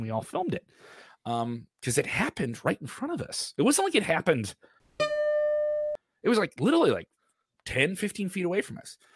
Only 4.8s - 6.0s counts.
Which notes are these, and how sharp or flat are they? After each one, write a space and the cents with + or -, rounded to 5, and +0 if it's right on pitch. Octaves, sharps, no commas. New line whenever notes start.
D5 +35